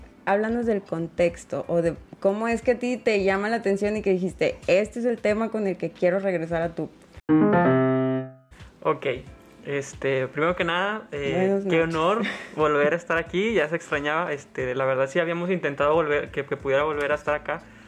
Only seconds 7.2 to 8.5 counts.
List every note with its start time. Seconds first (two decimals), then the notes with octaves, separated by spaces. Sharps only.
7.29 D#3
7.41 G#3
7.53 F3
7.65 C3